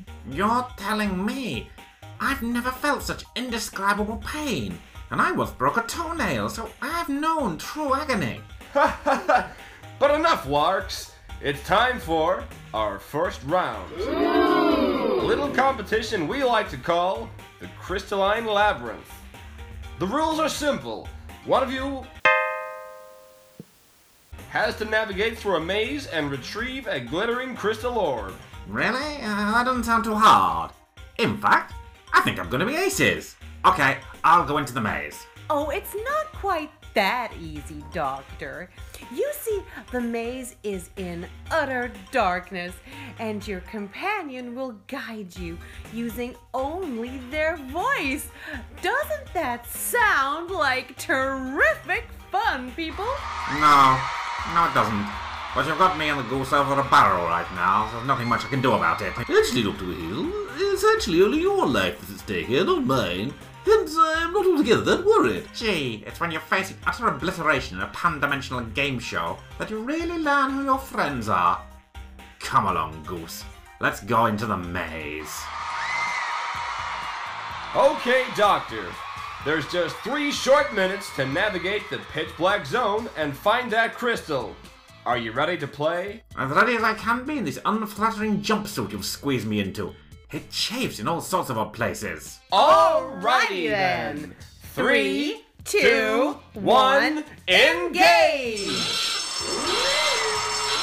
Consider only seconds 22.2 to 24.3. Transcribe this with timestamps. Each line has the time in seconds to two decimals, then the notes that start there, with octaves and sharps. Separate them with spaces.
22.25 C5 D#5 A5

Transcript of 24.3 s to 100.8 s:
has to navigate through a maze and retrieve a glittering crystal orb. Really? Uh, that doesn't sound too hard. In fact, I think I'm gonna be aces. Okay, I'll go into the maze. Oh, it's not quite that easy, Doctor. You see, the maze is in utter darkness, and your companion will guide you using only their voice. Doesn't that sound like terrific fun, people? No, no, it doesn't. But you've got me and the goose over a barrel right now, so there's nothing much I can do about it. Actually, Dr. Weasel, it's actually only your life that's at stake here, not mine. Hence, I'm not altogether that worried. Gee, it's when you're facing utter obliteration in a pan-dimensional game show that you really learn who your friends are. Come along, Goose. Let's go into the maze. Okay, Doctor. There's just three short minutes to navigate the pitch black zone and find that crystal. Are you ready to play? As ready as I can be in this unflattering jumpsuit you've squeezed me into. It chafes in all sorts of odd places. Alrighty then. Three, two, one, engage!